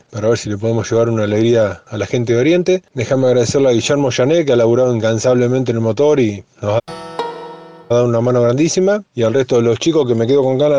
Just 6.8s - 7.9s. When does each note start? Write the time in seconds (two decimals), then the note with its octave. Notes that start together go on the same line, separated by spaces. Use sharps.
6.88 E3 F#3
7.19 A#4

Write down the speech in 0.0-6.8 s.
para ver si le podemos llevar una alegría a la gente de Oriente. Déjame agradecerle a Guillermo Jané que ha laburado incansablemente en el motor y nos ha